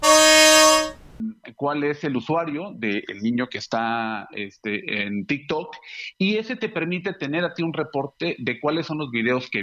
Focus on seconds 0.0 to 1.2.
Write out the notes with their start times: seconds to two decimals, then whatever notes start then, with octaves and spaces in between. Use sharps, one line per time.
0.04 D#4 C#5